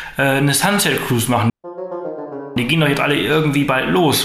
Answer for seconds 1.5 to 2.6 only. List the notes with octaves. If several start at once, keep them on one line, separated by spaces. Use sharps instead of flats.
F3
F#3
F3
D#3
D3
C#3